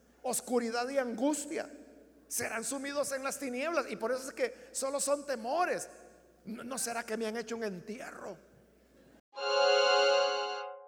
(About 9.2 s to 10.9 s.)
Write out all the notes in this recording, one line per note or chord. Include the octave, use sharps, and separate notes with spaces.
G#4 C5 C#5 F#5 F6 F#6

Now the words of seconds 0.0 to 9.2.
oscuridad y angustia. Serán sumidos en las tinieblas y por eso es que solo son temores. ¿No, será que me han hecho un entierro